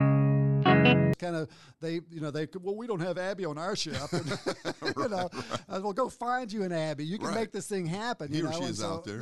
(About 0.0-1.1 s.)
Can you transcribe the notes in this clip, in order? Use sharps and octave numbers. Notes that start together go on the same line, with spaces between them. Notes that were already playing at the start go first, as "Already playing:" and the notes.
Already playing: C#2 C#3 G#3
F#2 C#3 E3 G#3 F#4
B3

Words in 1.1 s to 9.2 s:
kind of they, you know, they well we don't have Abby on our shift, and, you know, said, well go find you an Abby, you can Right. make this thing happen. He you or know? she And is so- out there.